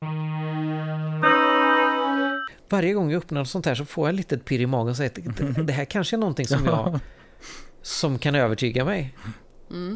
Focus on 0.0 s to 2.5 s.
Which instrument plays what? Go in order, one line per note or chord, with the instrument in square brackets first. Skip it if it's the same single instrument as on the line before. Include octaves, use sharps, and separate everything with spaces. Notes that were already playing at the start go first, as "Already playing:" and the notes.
[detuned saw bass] D#3
[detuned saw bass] C#4 [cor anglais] D#4 [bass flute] B4 [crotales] E6 G6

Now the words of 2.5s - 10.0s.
Varje gång jag öppnar något sånt här så får jag lite pirr i magen och säger att det, det här kanske är någonting som jag som kan övertyga mig Mm.